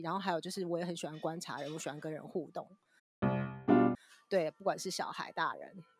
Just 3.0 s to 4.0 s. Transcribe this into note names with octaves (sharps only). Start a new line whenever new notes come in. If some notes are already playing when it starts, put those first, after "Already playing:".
C2
B2 G3 D4 F4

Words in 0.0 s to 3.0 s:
然后还有就是，我也很喜欢观察人，我喜欢跟人互动。